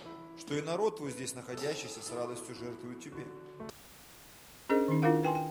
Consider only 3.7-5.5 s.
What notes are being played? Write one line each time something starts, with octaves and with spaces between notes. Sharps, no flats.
C#4 D4 G#4 A#4 C5 D#5
D#3 C#4 D#4
D4 E4 F4 A#4 F5 F#5
B4 G5 G#5 C6
G5